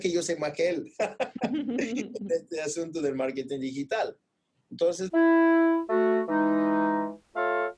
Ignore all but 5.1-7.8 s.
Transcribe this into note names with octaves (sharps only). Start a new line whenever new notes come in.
E4
A3 F#4
E3 G#3 D#4
A3 F4 A4 C#5 F5